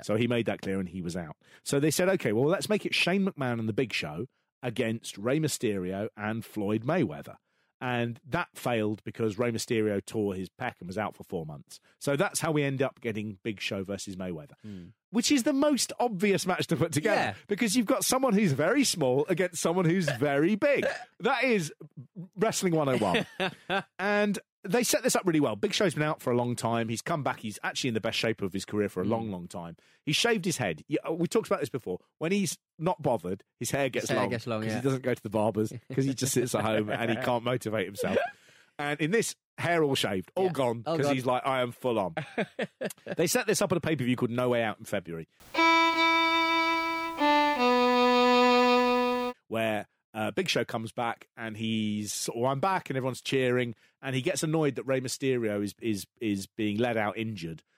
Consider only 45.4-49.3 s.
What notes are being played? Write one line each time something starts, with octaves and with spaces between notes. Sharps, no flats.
E4
E4
D4
B3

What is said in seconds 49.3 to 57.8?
where uh, Big Show comes back and he's, oh, I'm back, and everyone's cheering, and he gets annoyed that Rey Mysterio is is is being led out injured